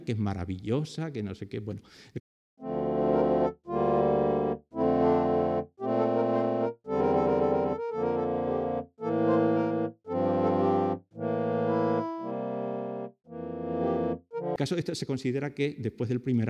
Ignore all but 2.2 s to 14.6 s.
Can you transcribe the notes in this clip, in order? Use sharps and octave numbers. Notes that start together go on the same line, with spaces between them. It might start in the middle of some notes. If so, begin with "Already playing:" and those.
D2 D3 F3 A3 C4
A#4
A4
D2 D3 G3 A#3 F4
F2 D3 A3 C4 E4
D4
A#2 A3 C4 G4
A4
A#4
C5
A#4
E2 D3 G3 C4 A4
A#4
A4
A#4
A4
A#4
A4
A#4
F2 D3 F3 A#3 A4
A#4
A4
G4
A2 E3 A#3 A4
C5
A#4
G2 F3 C4 A4
G4
A4
G4
A2 E3 A#3
E4
C3 G3 A#3
F2 E3 A#3
G4
A#4
D3 F3